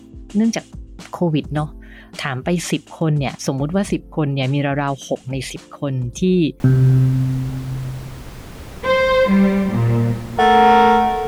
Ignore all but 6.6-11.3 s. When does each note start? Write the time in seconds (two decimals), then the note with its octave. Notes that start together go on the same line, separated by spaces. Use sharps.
6.64 C3
8.86 C5
9.30 G3
9.72 A#2
10.39 A3 A#4 F#5